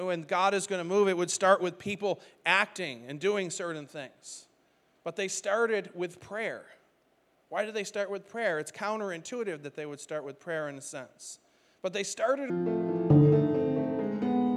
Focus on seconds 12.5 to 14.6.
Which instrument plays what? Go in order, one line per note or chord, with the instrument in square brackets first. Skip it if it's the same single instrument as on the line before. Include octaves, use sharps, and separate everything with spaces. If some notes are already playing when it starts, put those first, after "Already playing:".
Already playing: [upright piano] F3 C4 F4
A3
E3
[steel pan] D3 [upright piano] D#4
[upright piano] A3
C4
A3
G#3
B3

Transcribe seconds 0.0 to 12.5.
when God is going to move, it would start with people acting and doing certain things. But they started with prayer. Why did they start with prayer? It's counterintuitive that they would start with prayer in a sense. But they started